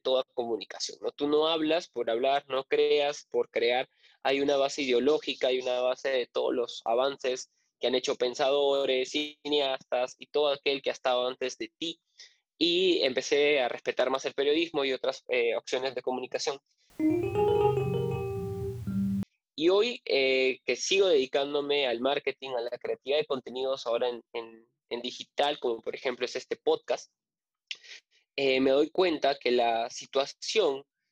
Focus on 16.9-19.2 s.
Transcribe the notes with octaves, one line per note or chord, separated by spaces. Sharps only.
D#4
A#2 F4
G4
F3 G#4
A#4
G4
C3 G#4
G4
F3
A#4
A#2 G4
F3
A#2
G3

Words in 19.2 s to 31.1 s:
Y hoy eh, que sigo dedicándome al marketing, a la creatividad de contenidos ahora en, en, en digital, como por ejemplo es este podcast, eh, me doy cuenta que la situación